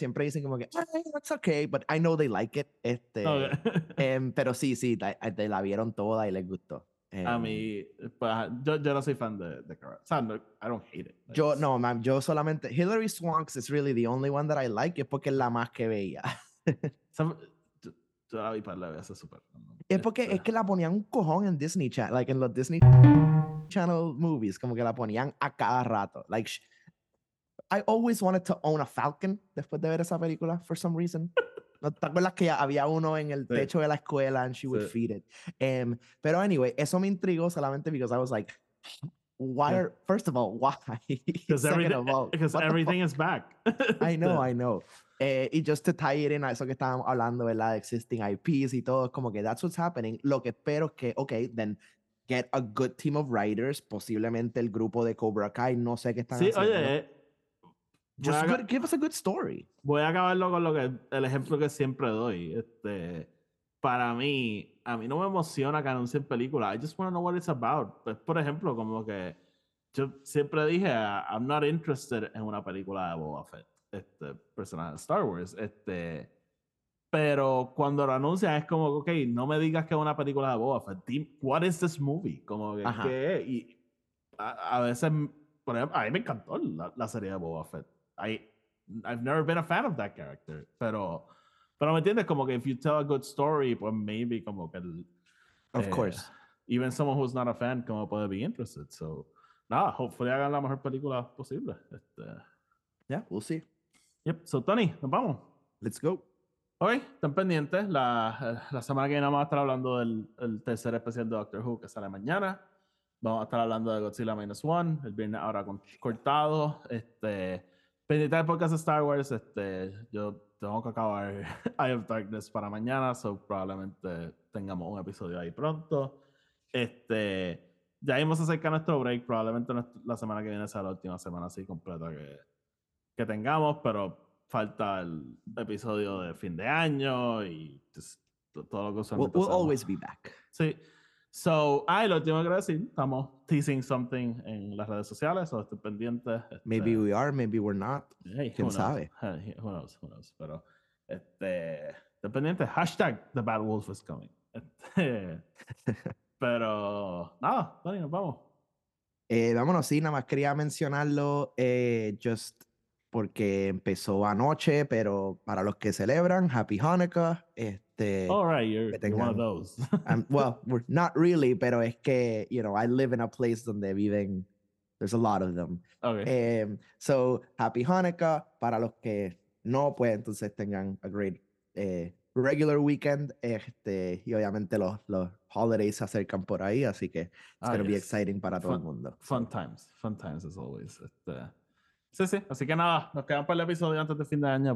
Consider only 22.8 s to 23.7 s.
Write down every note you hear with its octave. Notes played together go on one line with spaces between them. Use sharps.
B2
B2
D4
D#3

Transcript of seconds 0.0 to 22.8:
siempre dicen como que, "Ay, that's okay, but I know they like it. Este, Ok. em, pero sí, sí, la, la- la vieron toda y les gustó. A Em, mí, pues, yo, yo no soy fan de, de Karate. O sea, no, I don't hate it. Yo, no, man, yo solamente. Hilary Swanks is really the only one that I like, es porque es la más que veía. O vi para la vez, es súper. Es porque es que la ponían un cojón en Disney Channel, like en los Disney